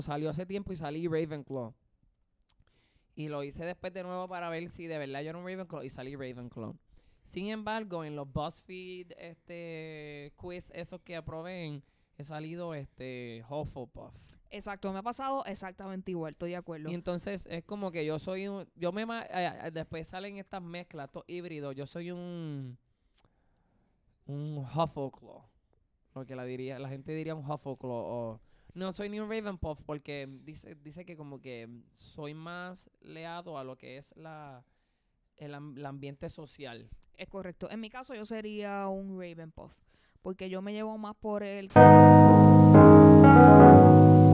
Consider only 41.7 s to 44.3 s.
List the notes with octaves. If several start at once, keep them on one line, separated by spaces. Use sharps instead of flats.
G#2 D#3 B3 D#4
G#2 D#3
F#2 D#3 G#3 C#4
F#2 D#3 C#4
B3
G#3
F#3 B3
G#2 D#3